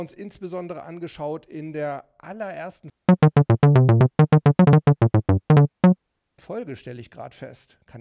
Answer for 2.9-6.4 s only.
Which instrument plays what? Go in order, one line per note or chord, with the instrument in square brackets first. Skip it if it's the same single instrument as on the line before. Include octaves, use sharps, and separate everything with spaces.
[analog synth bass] F#3
D#3
D3
A#2
D3
C3
A#2
C3
D#3
D#3
D3
F#3
D3
D#3
D3
A#2
A2
G2
D#3
D3
F#3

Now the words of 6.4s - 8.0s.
Folge, stelle ich gerade fest. Kann